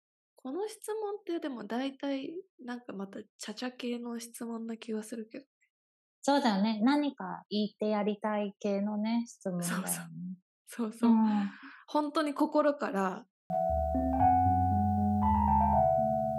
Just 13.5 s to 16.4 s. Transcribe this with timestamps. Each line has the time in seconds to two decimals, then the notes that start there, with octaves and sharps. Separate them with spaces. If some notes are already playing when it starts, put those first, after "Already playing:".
Already playing: F3 E5 F#5
13.69 D2
13.95 C4
14.13 G5
14.20 F#2 F#5 G#5
14.45 F#2
14.72 G#3
14.97 G#3
15.22 D#2 A5 B5
15.35 G#5 A#5
15.47 D3 G5 A5
15.61 F5 G5
15.73 C3 E5 F#5
15.98 A3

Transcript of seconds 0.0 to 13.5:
この質問ってでも大体、なんかまた、ちゃちゃ系の質問な気がするけどね。そうだよね、何か言ってやりたい系のね、質問そうそう。だよね。そうそう。うん。ほんとに心から、